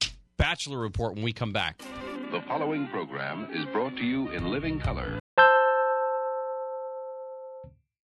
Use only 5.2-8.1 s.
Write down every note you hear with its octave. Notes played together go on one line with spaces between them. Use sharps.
C5 A5 E6 G6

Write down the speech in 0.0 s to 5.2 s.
Bachelor report when we come back. The following program is brought to you in living color.